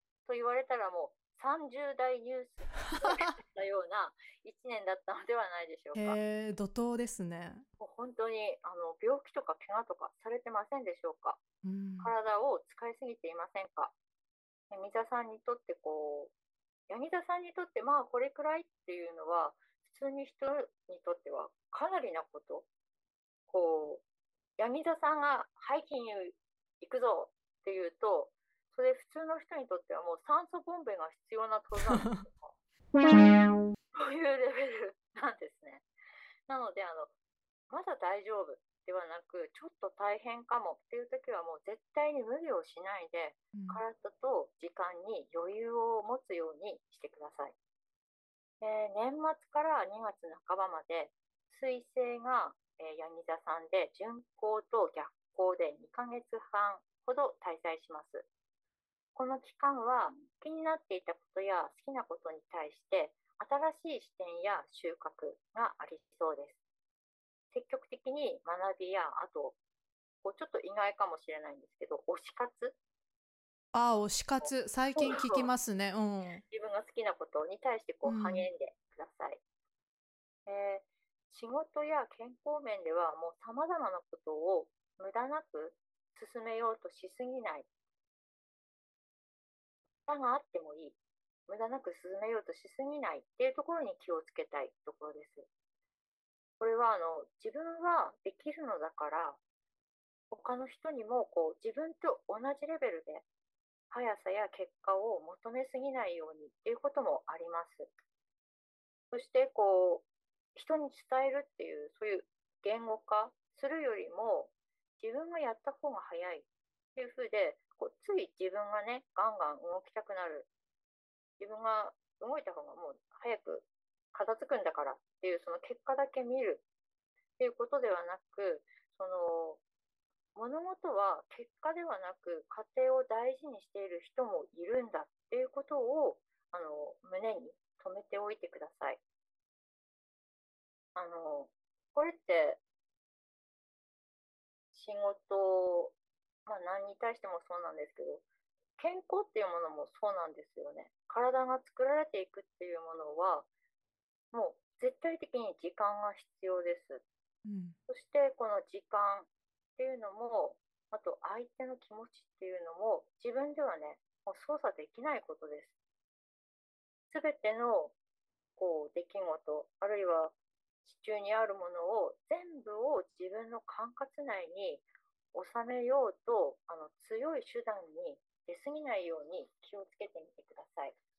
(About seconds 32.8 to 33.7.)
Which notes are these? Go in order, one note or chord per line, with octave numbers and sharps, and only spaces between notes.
C#4
D#4
G#3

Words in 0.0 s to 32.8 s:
と言われたらもう30大ニュース のような 1年だったのではないでしょうか。へえ、怒涛ですね。もう本当にあの病気とか怪我とかされてませんでしょうか。うん、体を使いすぎていませんか。柳座さんにとってこう、柳座さんにとってまあこれくらいっていうのは、普通に人にとってはかなりなこと。こう、柳座さんがハイキング行くぞっていうと、それ普通の人にとってはもう酸素ボンベが必要な登山とか、